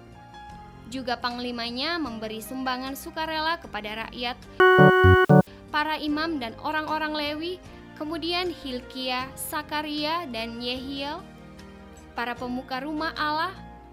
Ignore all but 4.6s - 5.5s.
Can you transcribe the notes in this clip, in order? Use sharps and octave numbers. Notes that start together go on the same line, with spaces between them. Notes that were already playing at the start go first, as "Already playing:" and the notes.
Already playing: F#4
D3 F#3
F#2
D3 F#3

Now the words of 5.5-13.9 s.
para imam dan orang-orang Lewi Kemudian Hilkia, Sakaria, dan Yehiel, para pemuka rumah Allah,